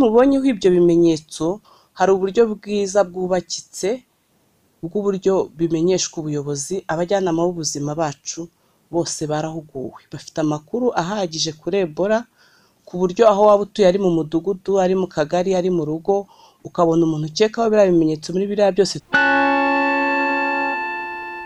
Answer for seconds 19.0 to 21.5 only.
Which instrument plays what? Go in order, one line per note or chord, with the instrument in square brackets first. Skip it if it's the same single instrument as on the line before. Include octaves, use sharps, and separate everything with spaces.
[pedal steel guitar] C#4 F#6 [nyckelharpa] F4 A5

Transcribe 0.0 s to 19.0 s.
umubonyeho ibyo bimenyetso hari uburyo bwiza bwubakitse bw'uburyo bimenyeshwa ubuyobozi abajyanama b'ubuzima bacu bose barahuguwe. Bafite amakuru ahagije kuri ebola ku buryo aho waba utuye ari mu mudugudu ari mu kagari ari mu rugo ukabona umuntu ukekaho biriya bimenyetso muri biriya byose